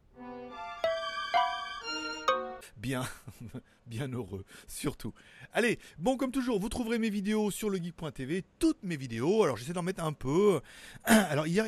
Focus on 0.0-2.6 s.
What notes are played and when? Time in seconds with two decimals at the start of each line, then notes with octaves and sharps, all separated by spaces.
0.16 C3 B3
0.51 F5 A5 D6
0.84 E5 D6 G6 G#6
1.34 F5 F#5 B5
1.85 D#4 A#4 F6
2.28 A#3 F#4 C5 C#6 D#6